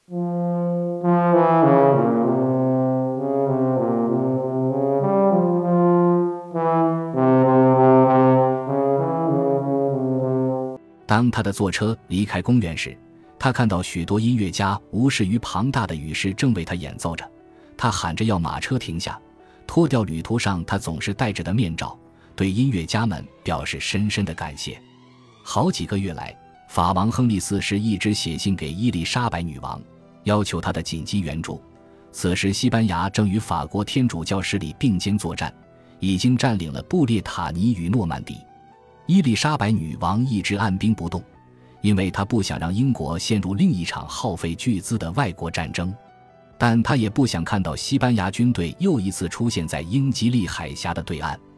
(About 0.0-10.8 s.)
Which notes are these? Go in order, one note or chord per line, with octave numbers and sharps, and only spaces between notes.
F3
F3
E3
C#3
A#2
C3
C#3
C3
A#2
C3
C3
C#3
G3
F3
F3
E3
C3
C3
C3
C3
C#3
E3
C#3
C#3
C3
C3